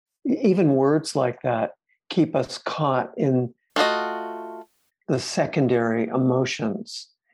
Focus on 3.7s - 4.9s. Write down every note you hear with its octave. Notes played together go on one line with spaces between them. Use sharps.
A3 F4 F#4 D#5